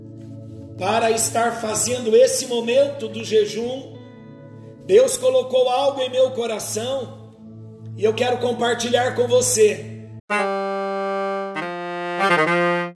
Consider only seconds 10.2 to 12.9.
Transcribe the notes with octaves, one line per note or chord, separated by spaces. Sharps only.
G#3
G3
D#3
F3
G3
F3
D#3
F3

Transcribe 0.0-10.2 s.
para estar fazendo esse momento do jejum, Deus colocou algo em meu coração e eu quero compartilhar com você.